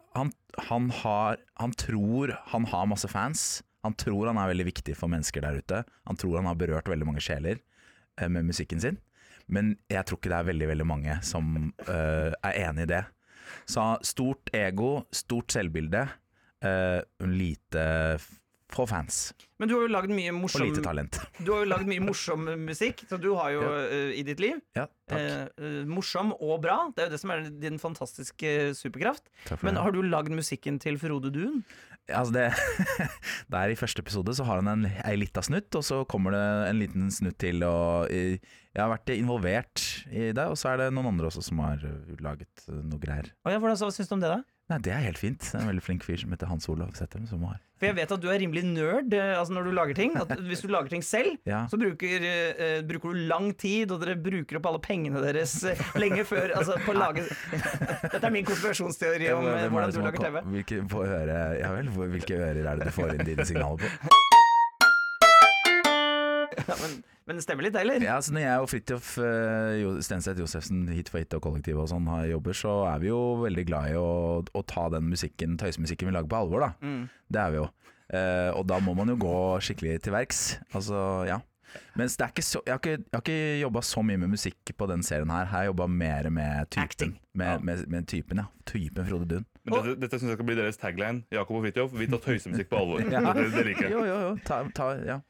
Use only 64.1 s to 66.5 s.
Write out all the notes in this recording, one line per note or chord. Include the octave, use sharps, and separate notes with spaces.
C#6
A#5
F6
E5
G5
F4
D4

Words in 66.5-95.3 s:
Ja, men, men det stemmer litt, eller? Ja, så Når jeg og Fridtjof uh, Stenseth Josefsen, Hit for hit og Kollektiv og sånn har jobber, så er vi jo veldig glad i å, å ta den musikken, tøysemusikken vi lager på alvor, da. Mm. Det er vi jo. Eh, og da må man jo gå skikkelig til verks. Altså, ja. Mens det er ikke så, jeg har ikke, jeg har ikke jobba så mye med musikk på den serien her. Her har jeg jobba mer med typen. Acting. Med, med, med typen, ja. Typen Frode Dun. Men dette, dette synes jeg skal bli deres tagline. Jakob og Fridtjof, vi tar tøysemusikk på alvor. Ja. Det, det liker jeg. Jo, jo, jo. Ta, ta, ja.